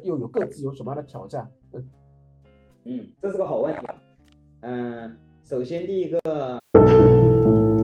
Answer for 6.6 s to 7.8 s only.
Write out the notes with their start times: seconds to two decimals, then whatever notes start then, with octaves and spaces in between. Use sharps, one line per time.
6.74 B1 A4
6.98 B1
7.22 E3
7.45 A2